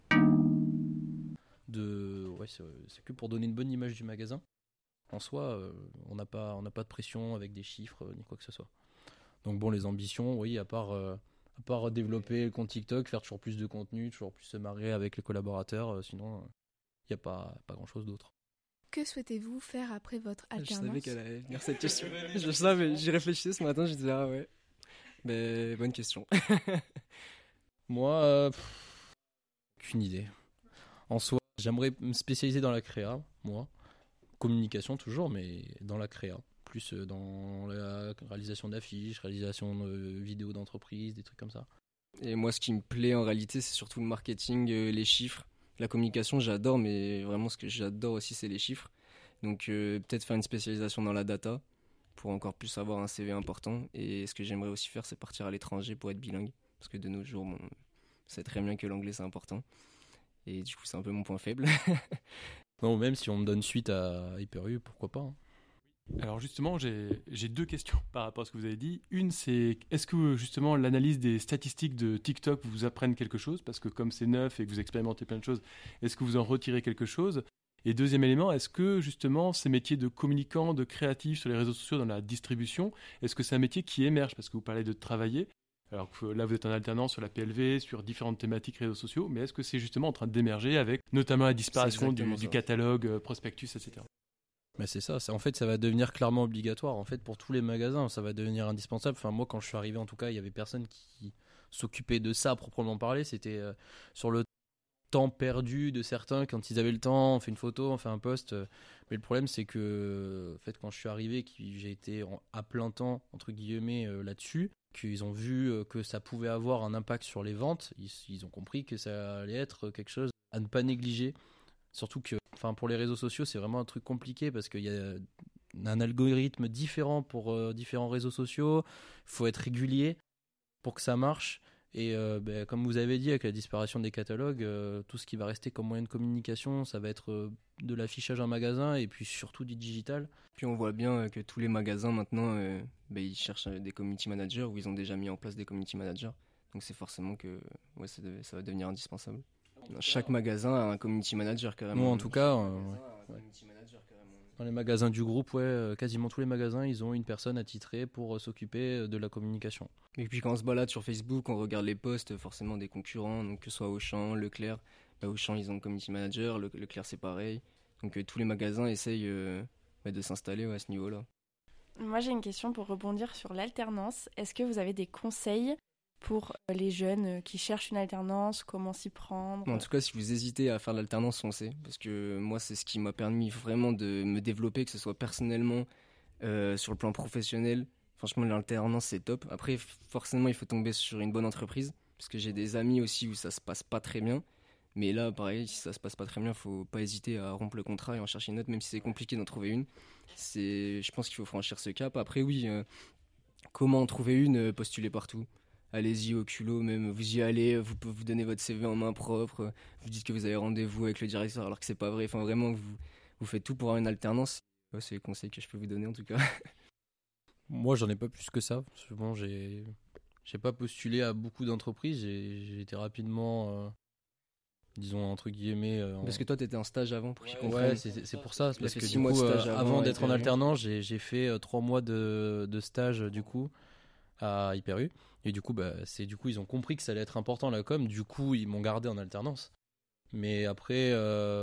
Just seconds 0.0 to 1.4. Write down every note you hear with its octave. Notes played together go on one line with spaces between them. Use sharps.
D#3 G3 A#3 B3 D4 D#4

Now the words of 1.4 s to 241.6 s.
de, ouais, c'est que pour donner une bonne image du magasin en soi, euh, on n'a pas, on n'a pas de pression avec des chiffres euh, ni quoi que ce soit. Donc bon, les ambitions, oui, à part, euh, à part développer le compte TikTok, faire toujours plus de contenu, toujours plus se marrer avec les collaborateurs, euh, sinon il n'y a pas, pas grand chose d'autre. Que souhaitez-vous faire après votre Je alternance savais qu'elle allait venir cette question. Je savais, j'y réfléchissais ce matin, je disais, ah ouais. Ben, bonne question. Moi, euh, pff, aucune idée. En soi, j'aimerais me spécialiser dans la créa, moi. Communication toujours, mais dans la créa. Plus euh, dans la réalisation d'affiches, réalisation de vidéos d'entreprise, des trucs comme ça. Et moi, ce qui me plaît en réalité, c'est surtout le marketing, euh, les chiffres. La communication, j'adore, mais vraiment, ce que j'adore aussi, c'est les chiffres. Donc, euh, peut-être faire une spécialisation dans la data pour encore plus avoir un CV important. Et ce que j'aimerais aussi faire, c'est partir à l'étranger pour être bilingue. Parce que de nos jours, bon, c'est très bien que l'anglais, c'est important. Et du coup, c'est un peu mon point faible. Non, même si on me donne suite à Hyper U, pourquoi pas. hein. Alors justement, j'ai deux questions par rapport à ce que vous avez dit. Une, c'est est-ce que justement l'analyse des statistiques de TikTok vous apprenne quelque chose? Parce que comme c'est neuf et que vous expérimentez plein de choses, est-ce que vous en retirez quelque chose? Et deuxième élément, est-ce que justement ces métiers de communicant, de créatif sur les réseaux sociaux dans la distribution, est-ce que c'est un métier qui émerge? Parce que vous parlez de travailler. Alors que là, vous êtes en alternance sur la PLV, sur différentes thématiques réseaux sociaux, mais est-ce que c'est justement en train d'émerger avec notamment la disparition du, catalogue, euh, prospectus, etc. Mais c'est ça, ça- en fait, ça va devenir clairement obligatoire. En fait, pour tous les magasins, ça va devenir indispensable. Enfin, moi, quand je suis arrivé, en tout cas, il y avait personne qui s'occupait de ça à proprement parler. C'était euh, sur le temps perdu de certains quand ils avaient le temps, on fait une photo, on fait un post. euh, Mais le problème, c'est que, en fait, quand je suis arrivé, j'ai été à plein temps entre guillemets là-dessus, qu'ils ont vu euh, que ça pouvait avoir un impact sur les ventes. Ils, ont compris que ça allait être quelque chose à ne pas négliger. Surtout que, enfin, pour les réseaux sociaux, c'est vraiment un truc compliqué parce qu'il y a un algorithme différent pour euh, différents réseaux sociaux. Il faut être régulier pour que ça marche. Et euh, ben, comme vous avez dit, avec la disparition des catalogues, euh, tout ce qui va rester comme moyen de communication, ça va être euh, de l'affichage en magasin et puis surtout du digital. Puis on voit bien que tous les magasins maintenant, euh, ben, ils cherchent des community managers ou ils ont déjà mis en place des community managers. Donc c'est forcément que ouais, ça, va devenir indispensable. Chaque magasin a un community manager carrément. Nous, en tout cas, euh, Chaque magasin ouais. Dans les magasins du groupe, ouais, euh, quasiment tous les magasins, ils ont une personne attitrée pour euh, s'occuper euh, de la communication. Et puis quand on se balade sur Facebook, on regarde les posts forcément des concurrents, donc que ce soit Auchan, Leclerc. Bah, Auchan, ils ont un community manager, Le- Leclerc c'est pareil. Donc euh, tous les magasins essayent euh, bah, de s'installer ouais, à ce niveau-là. Moi, j'ai une question pour rebondir sur l'alternance. Est-ce que vous avez des conseils pour les jeunes qui cherchent une alternance Comment s'y prendre En tout cas, si vous hésitez à faire l'alternance, foncez. Parce que moi, c'est ce qui m'a permis vraiment de me développer, que ce soit personnellement, euh, sur le plan professionnel. Franchement, l'alternance, c'est top. Après, forcément, il faut tomber sur une bonne entreprise. Parce que j'ai des amis aussi où ça se passe pas très bien. Mais là, pareil, si ça se passe pas très bien, faut pas hésiter à rompre le contrat et en chercher une autre, même si c'est compliqué d'en trouver une. C'est, je pense qu'il faut franchir ce cap. Après, oui, euh, comment en trouver une, postulez partout. Allez-y au culot, même vous y allez, vous pouvez vous donner votre CV en main propre, vous dites que vous avez rendez-vous avec le directeur alors que c'est pas vrai. Enfin vraiment, vous, vous faites tout pour avoir une alternance. c'est les conseils que je peux vous donner en tout cas. Moi, j'en ai pas plus que ça. Bon, j'ai j'ai pas postulé à beaucoup d'entreprises. J'ai été rapidement, euh, disons entre guillemets. Euh, parce que toi, t'étais en stage avant pour qu'ils Ouais, c'est pour ça. Parce que du coup, euh, avant, d'être en alternance, j'ai fait trois mois de, de stage du coup à Hyper. Et du coup, bah, c'est du coup, ils ont compris que ça allait être important la com. Du coup, ils m'ont gardé en alternance. Mais après,